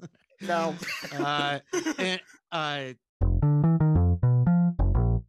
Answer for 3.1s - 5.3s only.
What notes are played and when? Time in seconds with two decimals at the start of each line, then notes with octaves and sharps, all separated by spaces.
3.21 F1
3.42 D3
3.64 E3
3.80 D#3
3.95 F2
4.23 B2
4.47 F3
4.79 F#1
4.95 A#1